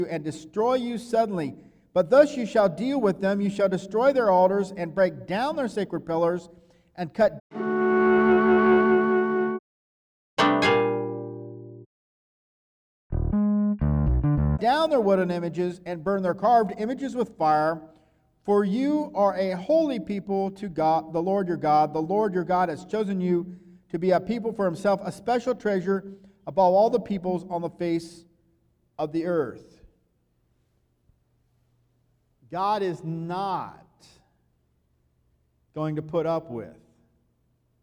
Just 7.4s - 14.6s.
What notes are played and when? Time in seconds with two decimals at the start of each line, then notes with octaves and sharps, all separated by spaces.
7.57 A3 F#4
10.38 C3 G3 A3 B3 D4
10.62 A#2 G3 F5 G#5
13.12 D#1
13.33 G#3
13.81 D2
14.07 B1
14.24 D3
14.37 D2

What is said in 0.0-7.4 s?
and destroy you suddenly. But thus you shall deal with them. You shall destroy their altars and break down their sacred pillars and cut